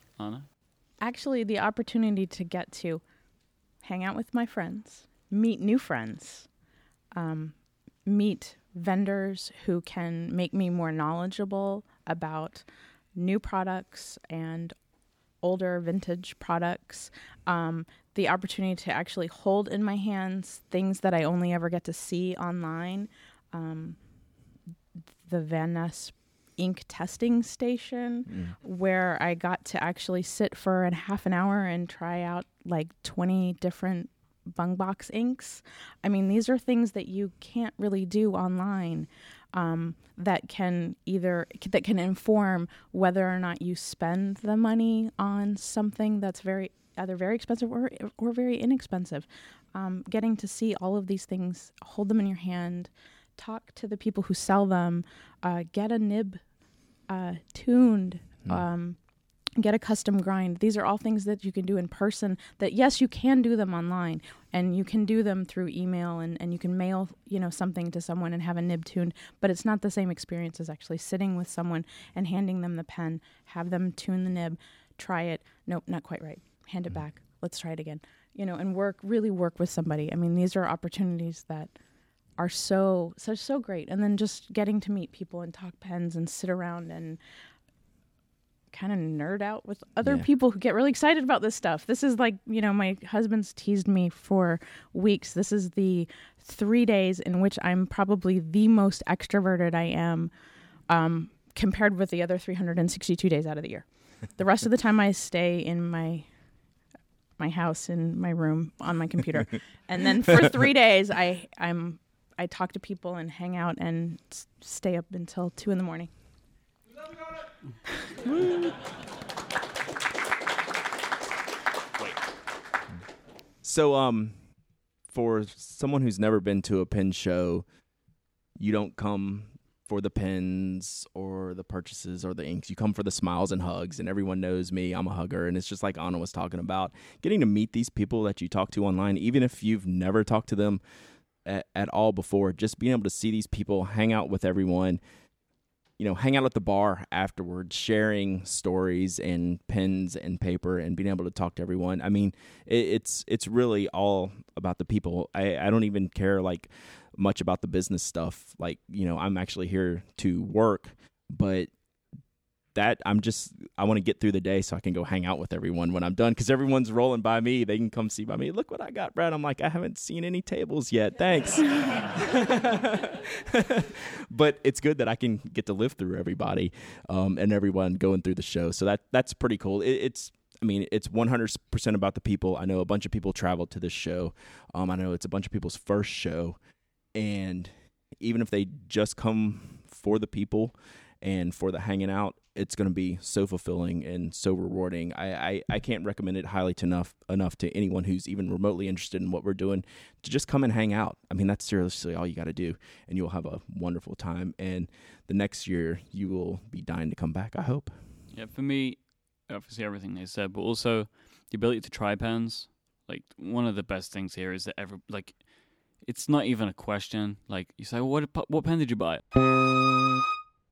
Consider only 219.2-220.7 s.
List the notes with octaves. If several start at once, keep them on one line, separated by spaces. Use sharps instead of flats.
C3 D#6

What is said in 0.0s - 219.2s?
Anna actually the opportunity to get to hang out with my friends meet new friends um, meet vendors who can make me more knowledgeable about new products and older vintage products. Um, the opportunity to actually hold in my hands things that I only ever get to see online. Um, the Vanness ink testing station mm. where I got to actually sit for a half an hour and try out like 20 different Bungubox inks. I mean, these are things that you can't really do online um, that can either that can inform whether or not you spend the money on something that's very either very expensive or or very inexpensive. Um, getting to see all of these things, hold them in your hand, talk to the people who sell them, uh, get a nib uh, tuned. Mm. Um, get a custom grind. These are all things that you can do in person that yes, you can do them online and you can do them through email and, and you can mail, you know, something to someone and have a nib tuned, but it's not the same experience as actually sitting with someone and handing them the pen, have them tune the nib, try it. Nope, not quite right. Hand it mm-hmm. back. Let's try it again. You know, and work really work with somebody. I mean, these are opportunities that are so so so great. And then just getting to meet people and talk pens and sit around and kind of nerd out with other Yeah. people who get really excited about this stuff. This is like, you know, my husband's teased me for weeks. This is the three days in which I'm probably the most extroverted I am um, compared with the other 362 days out of the year. The rest of the time I stay in my my house in my room on my computer. and then for 3 days I I'm I talk to people and hang out and stay up until 2 in the morning. So, um, for someone who's never been to a pin show, you don't come for the pins or the purchases or the inks. You come for the smiles and hugs, and everyone knows me. I'm a hugger, and it's just like Anna was talking about getting to meet these people that you talk to online, even if you've never talked to them at, at all before. Just being able to see these people, hang out with everyone, you know, hang out at the bar afterwards, sharing stories and pens and paper, and being able to talk to everyone. I mean, it, it's it's really all about the people. I, I don't even care like much about the business stuff. Like you know, I'm actually here to work, but that I'm just I want to get through the day so I can go hang out with everyone when I'm done because everyone's rolling by me. They can come see by me. Look what I got, Brad. I'm like I haven't seen any tables yet. Thanks. but it's good that I can get to live through everybody um, and everyone going through the show. So that that's pretty cool. It, it's I mean, it's 100% about the people. I know a bunch of people traveled to this show. Um, I know it's a bunch of people's first show. And even if they just come for the people and for the hanging out, it's going to be so fulfilling and so rewarding. I, I, I can't recommend it highly to enough enough to anyone who's even remotely interested in what we're doing to just come and hang out. I mean, that's seriously all you got to do, and you'll have a wonderful time. And the next year, you will be dying to come back. I hope. Yeah, for me, obviously everything they said, but also the ability to try pens. Like one of the best things here is that every like, it's not even a question. Like you say, well, what what pen did you buy?